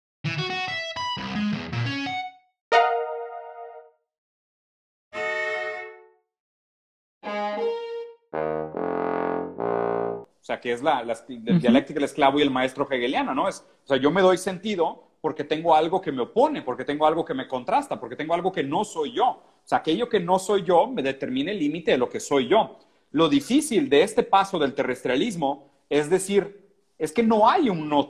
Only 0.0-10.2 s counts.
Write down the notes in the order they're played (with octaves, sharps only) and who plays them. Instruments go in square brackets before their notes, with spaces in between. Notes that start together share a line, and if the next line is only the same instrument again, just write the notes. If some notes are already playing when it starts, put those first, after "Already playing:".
[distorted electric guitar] E3
F#4
F#4
E5
B5
C2
G#3
E2
A#2
C#4
F#5
[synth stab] A#4 D#5 F5 F#5 A#5
[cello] F#4 A4 [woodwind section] D#5
[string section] G#3
A#4
[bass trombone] D#2
F1
A#1